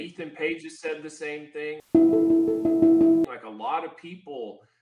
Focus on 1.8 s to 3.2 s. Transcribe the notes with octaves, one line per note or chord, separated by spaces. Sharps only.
E4
A4
E4
A4
E4
E4
E4